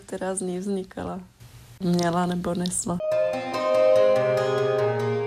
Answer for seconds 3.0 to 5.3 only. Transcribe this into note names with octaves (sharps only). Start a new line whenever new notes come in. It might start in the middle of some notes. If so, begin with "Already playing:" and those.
Already playing: D#5
F3
C4
D#4 C5
C4
G#3
C3
G#3 G#4
C3
A#2
A#3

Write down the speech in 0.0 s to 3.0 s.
která z ní vznikala, měla nebo nesla